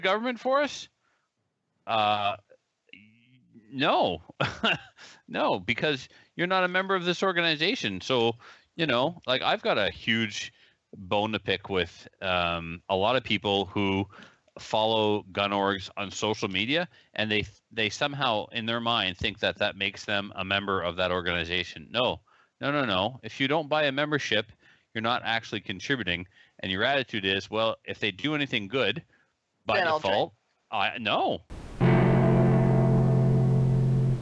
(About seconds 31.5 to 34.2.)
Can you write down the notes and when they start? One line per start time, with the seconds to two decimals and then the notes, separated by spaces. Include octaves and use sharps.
31.81 C3 F3 F#3 A3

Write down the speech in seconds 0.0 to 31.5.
government for us?" Uh, no, no, because you're not a member of this organization. So, you know, like I've got a huge bone to pick with um, a lot of people who follow gun orgs on social media and they they somehow in their mind think that that makes them a member of that organization no no no no if you don't buy a membership you're not actually contributing and your attitude is well if they do anything good by Then default I no